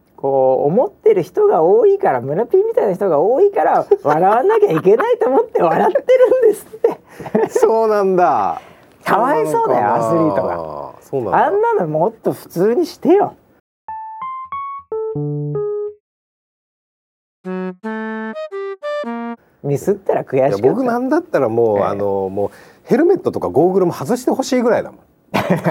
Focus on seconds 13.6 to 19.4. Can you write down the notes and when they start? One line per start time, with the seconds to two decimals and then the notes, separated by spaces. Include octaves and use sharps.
13.88 A5
14.22 C6
14.52 C#6
14.92 A4
15.15 D3
15.55 G#4
17.44 F#3
17.84 A3
18.34 D#5
18.51 G4
18.82 D5
19.05 A#3